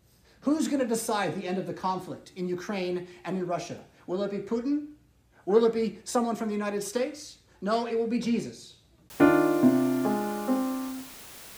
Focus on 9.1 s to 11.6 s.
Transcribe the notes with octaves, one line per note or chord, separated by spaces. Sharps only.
D#3 D4 F4
C3
G#3
C4